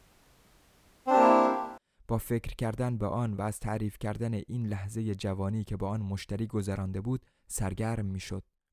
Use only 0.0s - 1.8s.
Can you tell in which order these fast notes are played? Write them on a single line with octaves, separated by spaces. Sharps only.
C4 D4 G4 A#3 E4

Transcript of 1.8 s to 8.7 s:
با فکر کردن به آن و از تعریف کردن این لحظه جوانی که با آن مشتری گذرانده بود سرگرم می‌شد.